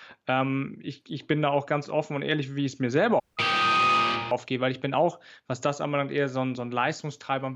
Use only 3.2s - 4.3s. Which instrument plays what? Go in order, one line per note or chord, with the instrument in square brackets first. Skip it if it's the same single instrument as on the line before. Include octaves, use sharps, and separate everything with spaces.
[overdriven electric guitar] A#2 G4 [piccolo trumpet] D#6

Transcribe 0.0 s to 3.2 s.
Ähm, ich, ich bin da auch ganz offen und ehrlich, wie ich es mir selber